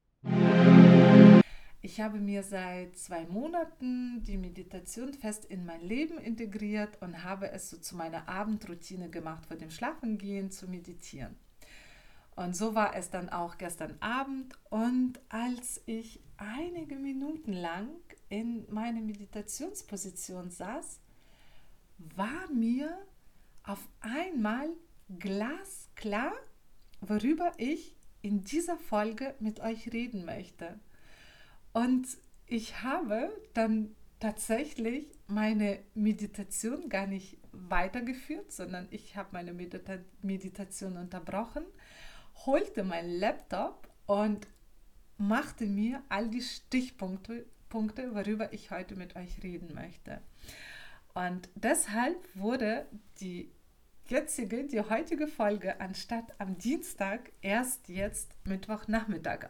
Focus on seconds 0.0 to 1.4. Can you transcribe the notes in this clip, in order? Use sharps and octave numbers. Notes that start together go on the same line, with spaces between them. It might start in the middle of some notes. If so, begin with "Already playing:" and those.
C3 F3 G#3 C4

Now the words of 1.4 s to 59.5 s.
Ich habe mir seit zwei Monaten die Meditation fest in mein Leben integriert und habe es so zu meiner Abendroutine gemacht, vor dem Schlafengehen zu meditieren. Und so war es dann auch gestern Abend. Und als ich einige Minuten lang in meiner Meditationsposition saß, war mir auf einmal glasklar, worüber ich in dieser Folge mit euch reden möchte. Und ich habe dann tatsächlich meine Meditation gar nicht weitergeführt, sondern ich habe meine Medita Meditation unterbrochen holte meinen Laptop und machte mir all die Stichpunkte, Punkte, worüber ich heute mit euch reden möchte. Und deshalb wurde die jetzige, die heutige Folge anstatt am Dienstag erst jetzt Mittwochnachmittag